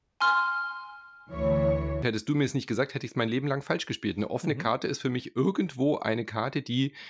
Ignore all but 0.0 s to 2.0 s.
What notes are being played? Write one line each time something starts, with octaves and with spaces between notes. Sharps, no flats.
G#5 C6 F6
D2 E3 C#5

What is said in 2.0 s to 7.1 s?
Hättest du mir es nicht gesagt, hätte ich es mein Leben lang falsch gespielt. Eine offene mhm. Karte ist für mich irgendwo eine Karte, die